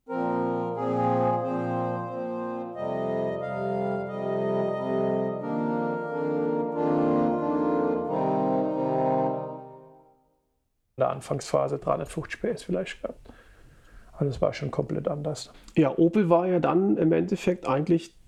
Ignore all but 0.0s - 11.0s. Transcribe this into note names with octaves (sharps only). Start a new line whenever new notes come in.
A#2 F3 C4 A#4
A#2 F3 C4 G#4
A#2 F3 C4 C5
A#2 F3 C4
F2 C3 G3 D#5
F2 C3 G3 F5
F2 C3 G3 D#5
F2 C3 G3
F2 D#3 A#3 D4 A#4
F2 D#3 A#3 D4
F2 D#3 A#3 D4 F4
F2 D#3 A#3 D4
C3 D#3 G3 C4 D#4
C3 D#3 G3 C4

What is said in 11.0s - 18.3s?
der Anfangsphase 350 PS vielleicht gehabt. Aber das war schon komplett anders. Ja, Opel war ja dann im Endeffekt eigentlich